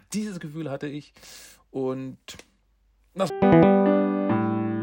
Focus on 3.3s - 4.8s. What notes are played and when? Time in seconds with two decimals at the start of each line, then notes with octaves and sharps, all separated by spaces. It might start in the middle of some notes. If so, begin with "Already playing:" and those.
Already playing: G4
3.42 G3 B3
3.52 E3
3.63 G3
3.86 D4
4.29 A2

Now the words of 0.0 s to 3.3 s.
dieses Gefühl hatte ich und was